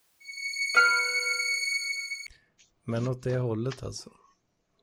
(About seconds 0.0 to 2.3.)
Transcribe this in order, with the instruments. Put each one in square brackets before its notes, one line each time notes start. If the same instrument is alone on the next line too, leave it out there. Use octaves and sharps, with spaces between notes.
[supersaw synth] C#7
[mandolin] B4 F6 F#6